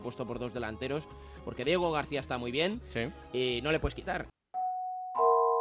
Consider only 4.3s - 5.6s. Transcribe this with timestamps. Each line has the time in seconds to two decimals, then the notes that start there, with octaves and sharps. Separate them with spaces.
4.54 F#5
5.15 A#4 E5 F#5 G#5 B5 C6